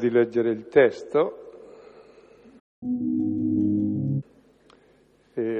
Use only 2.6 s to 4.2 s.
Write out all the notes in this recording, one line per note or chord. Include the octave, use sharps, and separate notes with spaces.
B3
G#2
B3
G#2
G#3
C4
C#3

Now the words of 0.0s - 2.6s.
di leggere il testo,